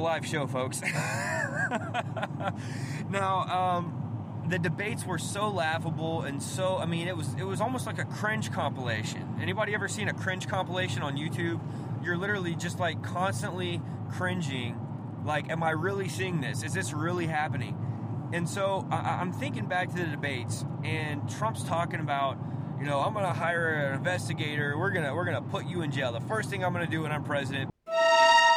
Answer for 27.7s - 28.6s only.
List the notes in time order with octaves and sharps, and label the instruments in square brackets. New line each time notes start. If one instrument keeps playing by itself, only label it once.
[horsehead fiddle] E5 [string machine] A#5